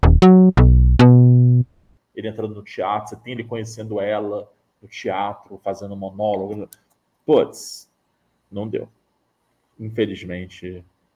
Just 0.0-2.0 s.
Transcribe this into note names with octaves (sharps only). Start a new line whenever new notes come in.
D#1
F#3
B1
B2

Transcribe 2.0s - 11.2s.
ele entrando no teatro, você tem ele conhecendo ela no teatro, fazendo monólogo. Putz, não deu. Infelizmente,